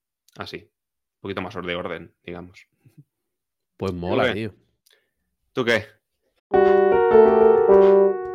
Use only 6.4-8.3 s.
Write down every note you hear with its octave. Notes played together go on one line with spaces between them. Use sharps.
G3 F#4
A#4
A3 A4
G4
A#4
A4
G3 F#4